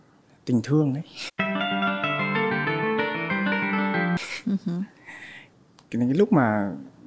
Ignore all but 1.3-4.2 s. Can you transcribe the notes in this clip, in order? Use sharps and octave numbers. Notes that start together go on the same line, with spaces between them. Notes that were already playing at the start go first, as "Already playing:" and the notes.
G3 E5
D4
F5
G3
D4 F5
D3 E5
G3 C5
A#3 A4
D3 G4
E3 A4
A3
D4 A#4
E3
G3 C5
D4
A#4
G3
A4
D4
F3 G4